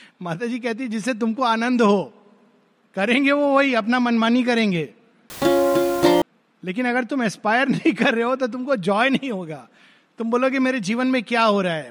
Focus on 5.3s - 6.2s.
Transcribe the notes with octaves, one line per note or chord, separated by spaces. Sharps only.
C#4 F4
F4
F3 D4 A#5 C6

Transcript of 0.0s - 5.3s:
माता जी कहती जिससे तुमको आनंद हो, करेंगे वो वही, अपना मनमानी करेंगे।